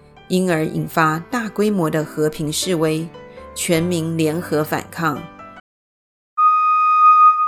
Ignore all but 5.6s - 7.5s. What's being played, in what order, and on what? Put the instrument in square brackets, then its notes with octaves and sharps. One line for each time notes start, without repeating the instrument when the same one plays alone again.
[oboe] D#6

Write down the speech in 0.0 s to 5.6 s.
因而引发大规模的和平示威。全民联合反抗，